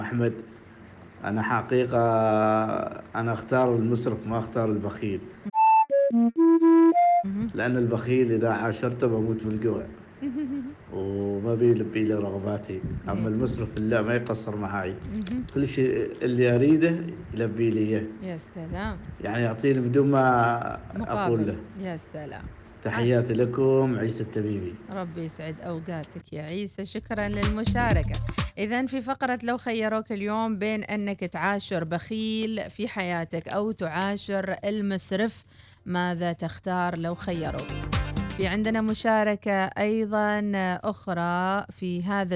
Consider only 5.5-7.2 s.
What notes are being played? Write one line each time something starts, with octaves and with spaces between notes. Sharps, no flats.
A5
C#5
A#3
E4
E4
F5